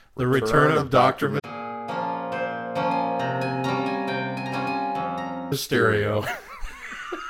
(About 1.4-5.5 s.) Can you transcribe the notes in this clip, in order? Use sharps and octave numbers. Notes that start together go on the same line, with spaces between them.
A#2 G#4
F3 A#3 C#4 F4
A#2 C5
F3 A#3 C#4 F4
G#5
C3 A#5
G#5
G3 C#4 F4 A#5
G#5
C3 G5
G#5
A#5
G3 C#4 F4 G#5
G#5
F2
A#5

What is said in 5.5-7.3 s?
Mysterio.